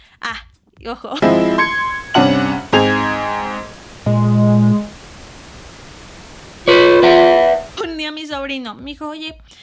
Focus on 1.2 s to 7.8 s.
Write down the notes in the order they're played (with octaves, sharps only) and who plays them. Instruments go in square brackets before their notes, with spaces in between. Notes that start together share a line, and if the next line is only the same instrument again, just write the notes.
[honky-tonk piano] F3 G#3 C4 E4
C6 G#6 C#7
G2 C3 C#4 D4 F#5 F#7
G#2 C4 G#4 G#6 F7
[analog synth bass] A#2 [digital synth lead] G#3
[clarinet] F4 [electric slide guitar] B4 C#5
[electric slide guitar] B4 E5 F#5